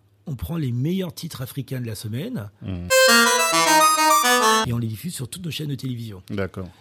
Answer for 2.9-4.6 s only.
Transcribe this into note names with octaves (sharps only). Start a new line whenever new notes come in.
C5
A#3
B4
E5
E3
D#4
D#6
D#4
D6
B3
A3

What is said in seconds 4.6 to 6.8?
et on les diffuse sur toutes nos chaînes de télévision. D'accord.